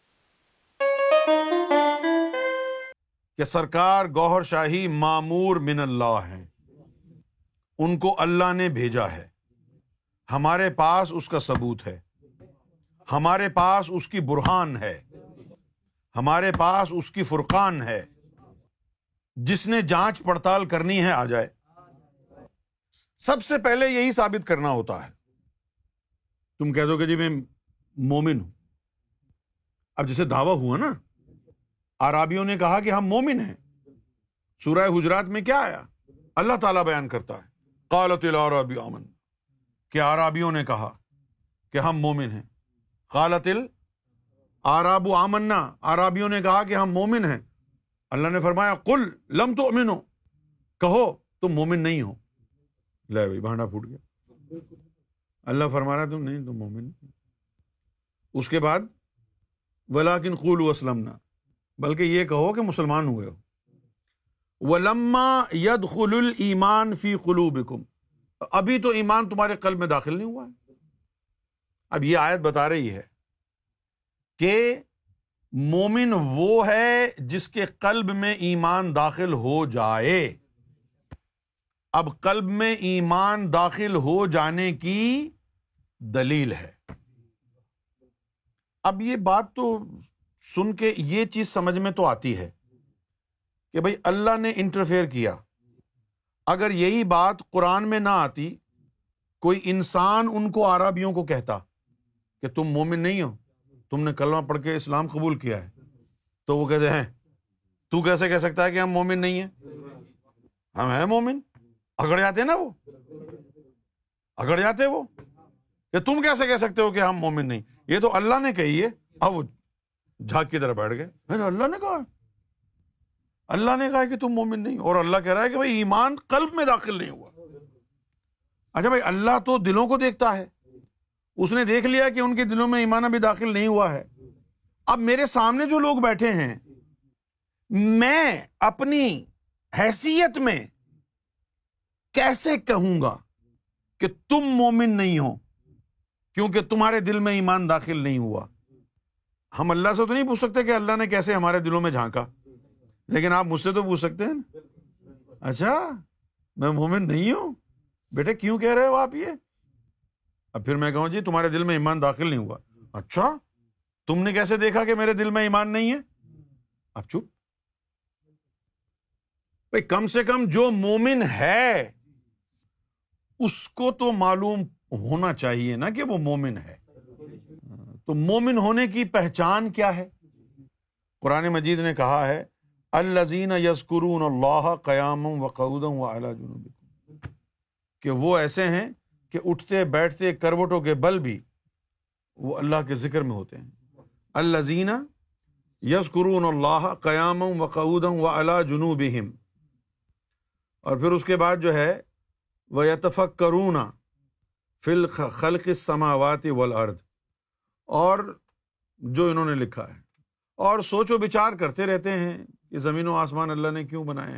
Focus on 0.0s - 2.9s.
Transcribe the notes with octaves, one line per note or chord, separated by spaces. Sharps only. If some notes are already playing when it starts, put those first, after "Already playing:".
C#5
C#5
D#5
D#4
F4
D4
E4
C5